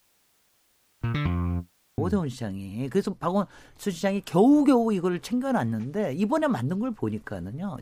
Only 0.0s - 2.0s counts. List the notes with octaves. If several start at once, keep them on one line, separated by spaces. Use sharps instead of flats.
A#2
D3
F2